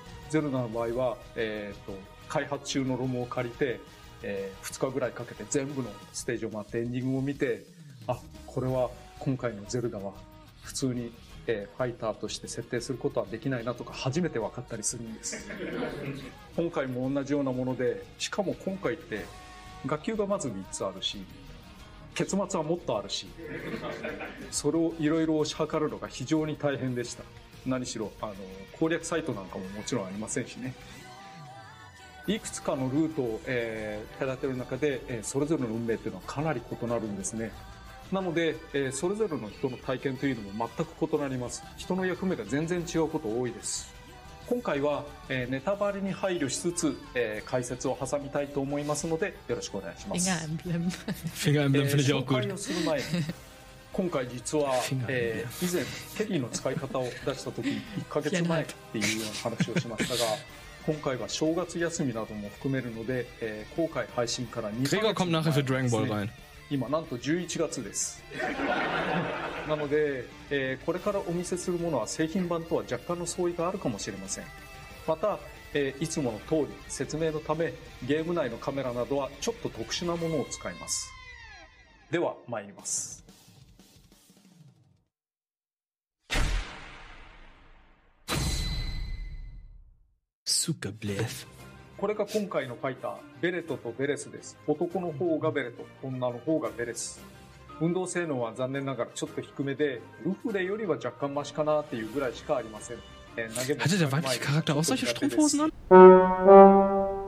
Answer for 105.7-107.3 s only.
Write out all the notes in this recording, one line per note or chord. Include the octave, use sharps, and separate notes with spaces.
F#3
G3